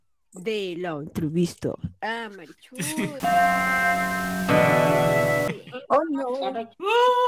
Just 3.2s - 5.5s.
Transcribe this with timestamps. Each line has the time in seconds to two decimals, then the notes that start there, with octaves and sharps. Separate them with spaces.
3.23 F#2 C4 F5
4.49 E2 B2 D3 D4 E5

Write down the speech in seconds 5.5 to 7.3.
Oh, no.